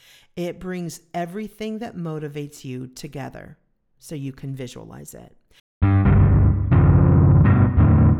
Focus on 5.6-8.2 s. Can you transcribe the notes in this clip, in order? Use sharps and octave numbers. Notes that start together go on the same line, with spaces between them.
G2
G1 C#2 G2 G3
G#1 F2 C#3 F3
G2 B2
E2 A2 D3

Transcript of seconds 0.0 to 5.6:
It brings everything that motivates you together so you can visualize it.